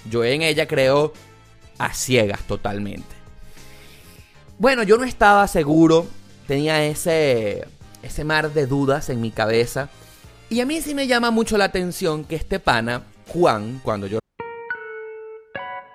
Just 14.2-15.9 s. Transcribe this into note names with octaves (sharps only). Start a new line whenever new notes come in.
A#4
A4 F#6
C#5 F#5 B5